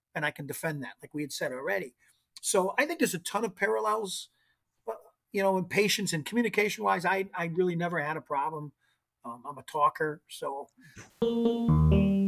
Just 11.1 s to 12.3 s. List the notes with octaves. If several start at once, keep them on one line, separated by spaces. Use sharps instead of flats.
A#3
A#3
D#2
G3